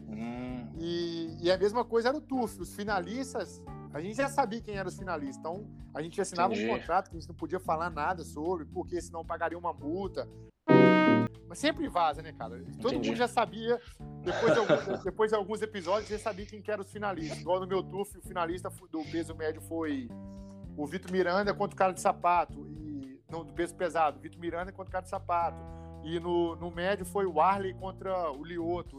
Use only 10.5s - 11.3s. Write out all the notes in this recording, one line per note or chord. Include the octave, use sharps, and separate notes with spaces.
C#3 F#3 B3 D#4 E4 G4
A#2 G3 A#3 C#4